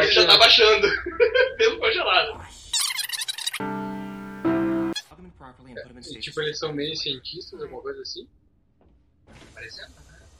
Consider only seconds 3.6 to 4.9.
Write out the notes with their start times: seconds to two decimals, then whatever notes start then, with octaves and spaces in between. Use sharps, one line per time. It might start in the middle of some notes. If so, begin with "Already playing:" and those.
Already playing: C3 G3 D4 A4
4.45 D2 C3 G3 C4 E4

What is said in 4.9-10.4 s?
E, tipo, eles são meio cientistas, alguma coisa assim? Parecendo?